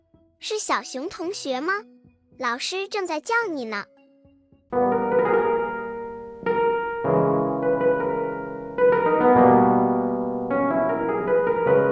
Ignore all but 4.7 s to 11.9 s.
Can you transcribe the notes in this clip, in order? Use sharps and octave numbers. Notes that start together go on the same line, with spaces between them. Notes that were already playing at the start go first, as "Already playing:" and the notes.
A#2 G3 A#3 B3
A#4
B4
A#4
G#4
A#4
A#4
C#3 E3 G#3
B4
B4
A#4
B4
A#4
D#4
B3
B2 G3 A#3
C#4
E4
A#4
G#4
B4
A#4
C#3 G#3 B4